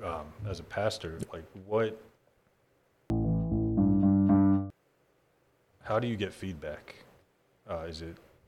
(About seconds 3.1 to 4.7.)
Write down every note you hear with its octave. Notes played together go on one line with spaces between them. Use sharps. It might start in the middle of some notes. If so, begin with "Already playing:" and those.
Already playing: A1
E3
A1
G2
G2
G2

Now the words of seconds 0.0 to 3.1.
Um, as a pastor, like what,